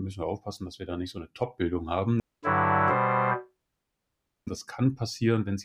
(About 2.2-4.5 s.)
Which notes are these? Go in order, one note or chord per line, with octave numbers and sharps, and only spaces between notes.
G2 D3 F#3 E4
B2 G3 C5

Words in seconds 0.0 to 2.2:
müssen wir aufpassen, dass wir da nicht so eine Top-Bildung haben.